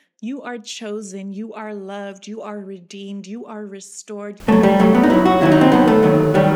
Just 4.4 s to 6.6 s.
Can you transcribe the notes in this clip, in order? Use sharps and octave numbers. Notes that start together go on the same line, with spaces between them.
F#2 F#3 A3
G3
F#2 F#3 A3
B3
D#4
F#2 F#3 E4
F#4
D#2 D#3 F#3 E4
D#4
C4
D#2 D#3 F#3 B3
A3
D#2 D#3 F#3
D#3 F#3 G3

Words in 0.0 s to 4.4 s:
You are chosen. You are loved. You are redeemed. You are restored.